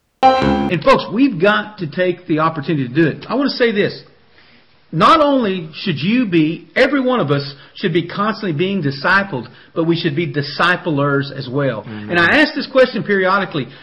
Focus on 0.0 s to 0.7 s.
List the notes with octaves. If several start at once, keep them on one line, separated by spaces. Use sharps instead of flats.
C4 G5
C#2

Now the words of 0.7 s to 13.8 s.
and folks, we've got to take the opportunity to do it. I want to say this. Not only should you be, every one of us should be constantly being discipled, but we should be disciplers as well. Amen. And I ask this question periodically,